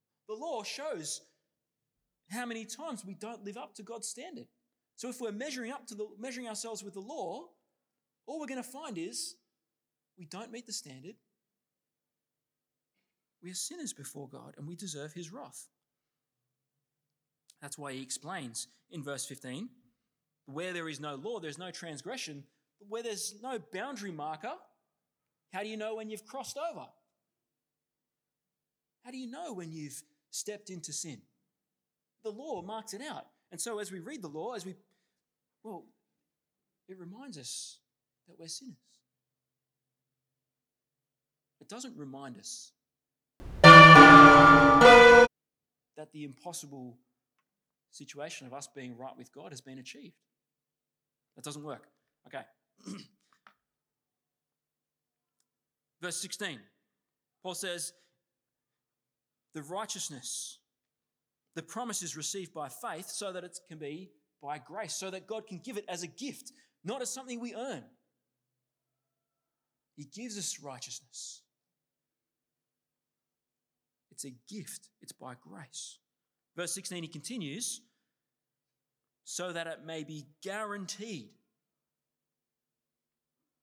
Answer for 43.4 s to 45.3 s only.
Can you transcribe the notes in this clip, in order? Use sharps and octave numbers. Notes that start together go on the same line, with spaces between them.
D#3 D5
A#2 C#3
A#3 B4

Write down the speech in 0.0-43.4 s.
The law shows how many times we don't live up to God's standard. So if we're measuring up to the measuring ourselves with the law, all we're going to find is we don't meet the standard. We are sinners before God and we deserve his wrath. That's why he explains in verse 15 where there is no law, there's no transgression, but where there's no boundary marker, how do you know when you've crossed over? How do you know when you've stepped into sin? The law marks it out. And so as we read the law, as we, well, it reminds us that we're sinners. It doesn't remind us